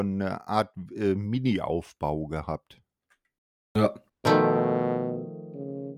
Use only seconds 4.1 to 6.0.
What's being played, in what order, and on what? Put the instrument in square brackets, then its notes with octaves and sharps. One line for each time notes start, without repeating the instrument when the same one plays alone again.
[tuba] B2 [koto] D#3 F3 A3
[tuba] C#3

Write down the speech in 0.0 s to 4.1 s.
eine Art, äh, Mini-Aufbau gehabt. Ja,